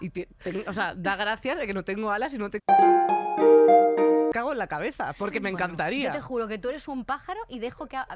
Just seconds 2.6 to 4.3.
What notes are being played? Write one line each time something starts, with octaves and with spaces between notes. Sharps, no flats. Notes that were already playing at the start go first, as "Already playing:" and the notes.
G5
F4 G#4
G#5
D#4 G4 A#4
F5
D#4 A#4